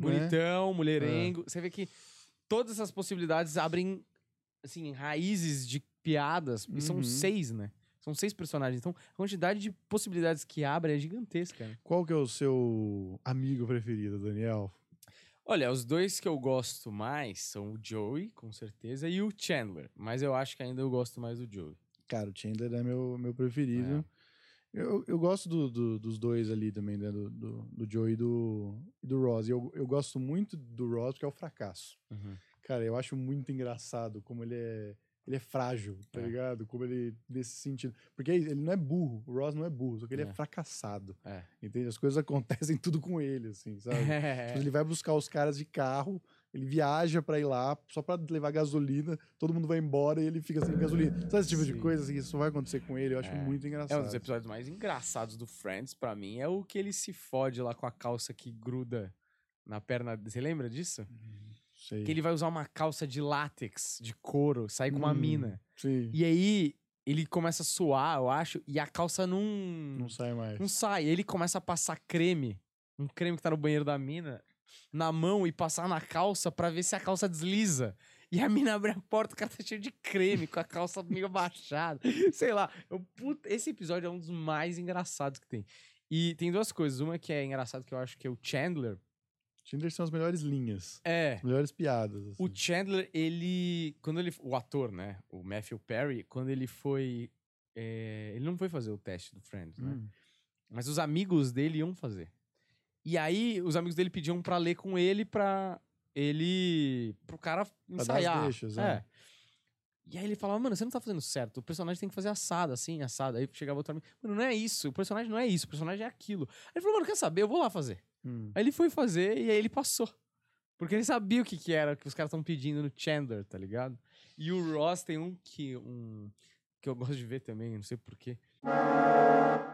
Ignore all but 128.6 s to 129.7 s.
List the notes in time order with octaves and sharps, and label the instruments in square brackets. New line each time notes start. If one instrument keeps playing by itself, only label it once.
[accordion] D3 D#3 A#3 B3 C#4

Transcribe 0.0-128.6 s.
bonitão, mulherengo. Você vê que todas essas possibilidades abrem, assim, raízes de piadas. E são Uhum. seis, né? São seis personagens. Então, a quantidade de possibilidades que abre é gigantesca. né? Qual que é o seu amigo preferido, Daniel? Olha, os dois que eu gosto mais são o Joey, com certeza, e o Chandler. Mas eu acho que ainda eu gosto mais do Joey. Cara, o Chandler é meu, meu preferido. É. Eu, eu gosto do- do- dos dois ali também, né? Do, do, do Joey e do, e do Ross. E eu, eu gosto muito do Ross porque é o fracasso. Cara, eu acho muito engraçado como ele é. Ele é frágil, tá É. ligado? Como ele. Nesse sentido. Porque ele não é burro, o Ross não é burro, só que ele é, É. fracassado. É. Entende? As coisas acontecem tudo com ele, assim, sabe? É. Tipo, ele vai buscar os caras de carro, ele viaja pra ir lá só pra levar gasolina, todo mundo vai embora e ele fica sem gasolina. Sabe esse tipo de Sim. coisa assim, isso vai acontecer com ele? Eu acho É. muito É engraçado. um dos episódios mais engraçados do Friends, pra mim, é o que ele se fode lá com a calça que gruda na perna. Você lembra disso? Sei. Que ele vai usar uma calça de látex, de couro, sair com uma Hum, mina. Sim. E aí ele começa a suar, eu acho, e a calça não, Não sai mais. não sai. Ele começa a passar creme, um creme que tá no banheiro da mina, na mão e passar na calça pra ver se a calça desliza. E a mina abre a porta, o cara tá cheio de creme, com a calça meio abaixada. Sei lá. Eu, puta, esse episódio é um dos mais engraçados que tem. E tem duas coisas. Uma que é engraçado, que eu acho que é o Chandler. Tinder são as melhores linhas. É. As melhores piadas. assim. O Chandler, ele. Quando ele. O ator, né? O Matthew Perry, quando ele foi. é, ele não foi fazer o teste do Friends, né? Hum. Mas os amigos dele iam fazer. E aí, os amigos dele pediam pra ler com ele pra ele. pro cara dar as ensaiar. deixas, é. é. E aí ele falava, mano, você não tá fazendo certo. O personagem tem que fazer assado, assim, assado. Aí chegava outro amigo, mano, não é isso. O personagem não é isso. O personagem é aquilo. Aí ele falou, mano, quer saber? Eu vou lá fazer. Hum. Aí ele foi fazer e aí ele passou. Porque ele sabia o que, que era que os caras estão pedindo no Chandler, tá ligado? E o Ross tem um que, um que eu gosto de ver também, não sei porquê.